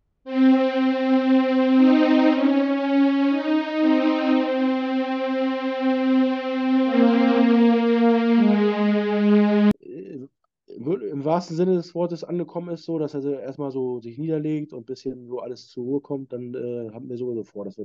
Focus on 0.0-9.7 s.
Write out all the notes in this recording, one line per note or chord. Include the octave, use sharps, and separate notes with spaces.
C4
C4
D#4
C#4
C#4
D#4
C4
C4
C4
A#3
A#3
G#3
G#3
G#3